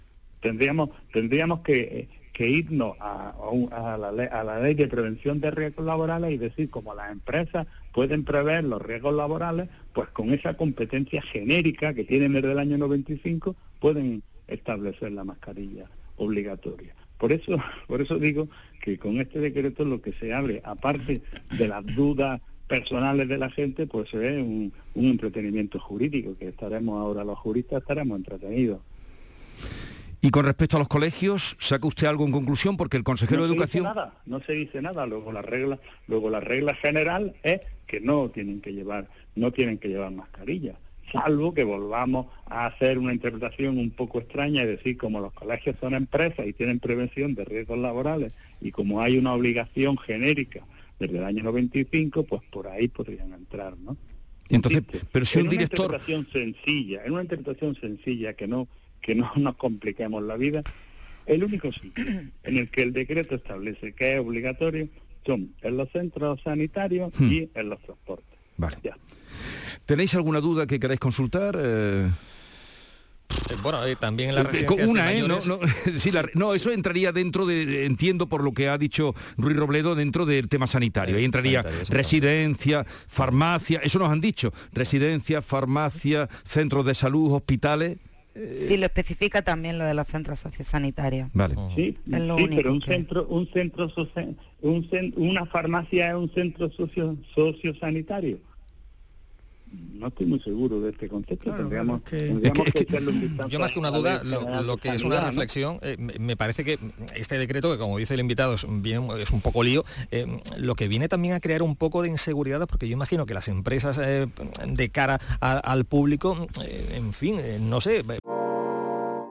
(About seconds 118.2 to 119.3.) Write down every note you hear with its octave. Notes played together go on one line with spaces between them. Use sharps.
C#3 G3 A#3 D4 F4 A#4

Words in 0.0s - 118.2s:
tendríamos tendríamos que eh, que irnos a, la ley, a, la ley, de prevención de riesgos laborales y decir como las empresas pueden prever los riesgos laborales, pues con esa competencia genérica que tienen desde el año 95 pueden establecer la mascarilla obligatoria. Por eso, por eso digo que con este decreto lo que se abre, aparte de las dudas personales de la gente, pues es un, un entretenimiento jurídico, que estaremos ahora los juristas estaremos entretenidos. Y con respecto a los colegios, ¿saca usted algo en conclusión? Porque el consejero no de Educación... Se dice nada, no se dice nada. Luego la regla, luego la regla general es que no tienen que llevar, no tienen que llevar mascarilla, salvo que volvamos a hacer una interpretación un poco extraña y decir como los colegios son empresas y tienen prevención de riesgos laborales y como hay una obligación genérica desde el año 95, pues por ahí podrían entrar, ¿no? Entonces, pero si en un director... una interpretación sencilla, en una interpretación sencilla que no que no nos compliquemos la vida, el único sitio en el que el decreto establece que es obligatorio son en los centros sanitarios Hmm. y en los transportes. Vale. Ya. ¿Tenéis alguna duda que queráis consultar? Eh, Eh, Bueno, eh, también en las eh, residencias una, de ¿eh? No, no, sí, la- no, eso entraría dentro de, entiendo por lo que ha dicho Ruiz Robledo, dentro del tema sanitario. Ahí entraría sanitario, residencia, farmacia, eso nos han dicho. Residencia, farmacia, centros de salud, hospitales. Sí, lo especifica también lo de los centros sociosanitarios. Vale. Sí, Es lo sí, único pero un que- centro, un centro, un cen- una farmacia es un centro socio, sociosanitario. No estoy muy seguro de este concepto. tendríamos tendríamos Es que- que echarle un vistazo Yo más que una duda, lo, que es una reflexión, eh, me parece que este decreto, que como dice el invitado, es, bien- es un poco lío, eh, lo que viene también a crear un poco de inseguridad, porque yo imagino que las empresas eh, de cara a- al público, eh, en fin, eh, no sé,